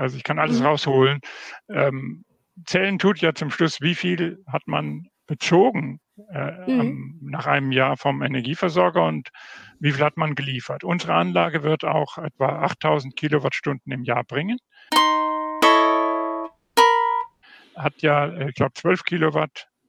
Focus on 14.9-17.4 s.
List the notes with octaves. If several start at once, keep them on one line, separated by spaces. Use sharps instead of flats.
D#4 C6
E4 A4 C#5 D#5
A#4 B5